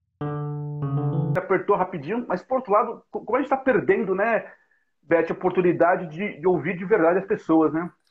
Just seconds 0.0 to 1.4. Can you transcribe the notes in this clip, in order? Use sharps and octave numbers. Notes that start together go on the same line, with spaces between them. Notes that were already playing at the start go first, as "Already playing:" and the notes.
D3
C#3
D3
E3